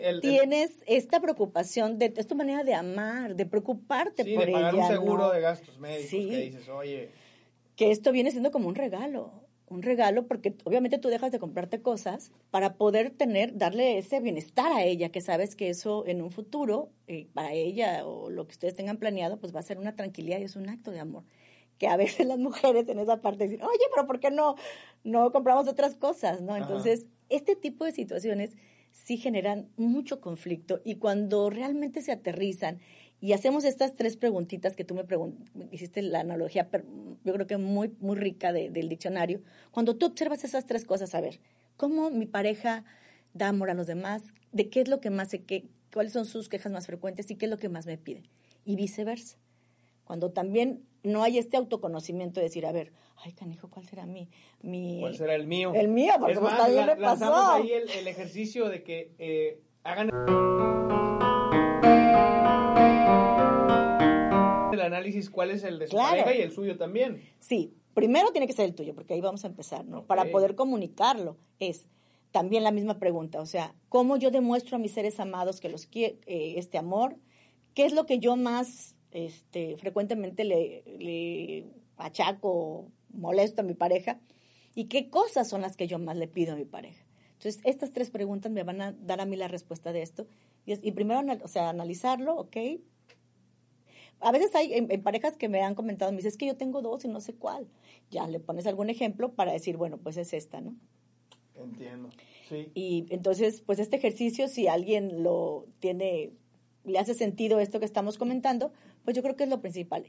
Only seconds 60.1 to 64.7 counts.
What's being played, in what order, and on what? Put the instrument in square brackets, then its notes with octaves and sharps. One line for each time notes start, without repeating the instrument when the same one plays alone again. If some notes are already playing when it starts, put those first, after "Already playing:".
Already playing: [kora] B2
F#3
A3
G#3
B3
D#3
[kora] D#3 [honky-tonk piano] A#3
[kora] G#3
B3
[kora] D#3 [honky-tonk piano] A#3
[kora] G3
C3
A#3
D#3
G3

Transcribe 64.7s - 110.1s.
el análisis cuál es el de su pareja y el suyo también. Sí, primero tiene que ser el tuyo, porque ahí vamos a empezar, ¿no? Para poder comunicarlo es también la misma pregunta, o sea, ¿cómo yo demuestro a mis seres amados que los quiero, eh, este amor? ¿Qué es lo que yo más este, frecuentemente le, le achaco, molesto a mi pareja? ¿Y qué cosas son las que yo más le pido a mi pareja? Entonces, estas tres preguntas me van a dar a mí la respuesta de esto. Y, y primero, o sea, analizarlo, ¿ok? A veces hay en, parejas que me han comentado, me dicen, es que yo tengo dos y no sé cuál. Ya le pones algún ejemplo para decir, bueno, pues es esta, ¿no? Entiendo, sí. Y entonces, pues este ejercicio, si alguien lo tiene, le hace sentido esto que estamos comentando, pues yo creo que es lo principal.